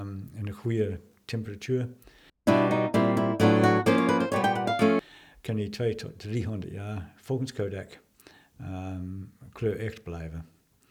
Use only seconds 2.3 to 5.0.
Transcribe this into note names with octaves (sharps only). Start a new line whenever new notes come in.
B2 G3 B3 D4 E4
D#4
A#2 G3 C4 E4
E4
A2 F#3 B3 D4 F4
F#4
F3 A#3 C#4 C5
C#5
B4
C5
A#2 G3 B3 C#5
G5
F#5
F5
F3 A3 C#4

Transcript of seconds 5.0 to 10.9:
kan die 2 tot 300 jaar volgens Kodak um, kleur echt blijven.